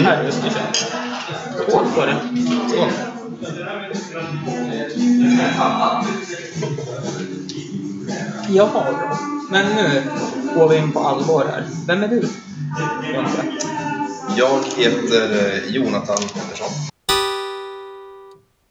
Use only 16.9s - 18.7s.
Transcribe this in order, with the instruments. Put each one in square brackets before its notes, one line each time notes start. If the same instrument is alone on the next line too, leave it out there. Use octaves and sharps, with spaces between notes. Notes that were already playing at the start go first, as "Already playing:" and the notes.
[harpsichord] G4 B4 A5 D#6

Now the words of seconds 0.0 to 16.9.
Här i Östersund. Skål på det. Skål. Jaha. Men nu går vi in på allvar här. Vem är du? Jag heter eh, Jonathan Pettersson.